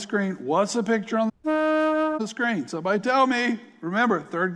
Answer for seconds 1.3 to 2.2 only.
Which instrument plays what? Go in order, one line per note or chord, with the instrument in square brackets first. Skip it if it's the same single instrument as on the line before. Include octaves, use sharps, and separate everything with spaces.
[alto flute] D#4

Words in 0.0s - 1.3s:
screen. What's the picture on